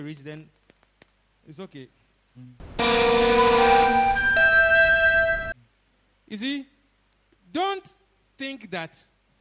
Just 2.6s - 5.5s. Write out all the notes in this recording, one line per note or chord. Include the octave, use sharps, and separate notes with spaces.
A#3 B3
B5
G5
G6
E5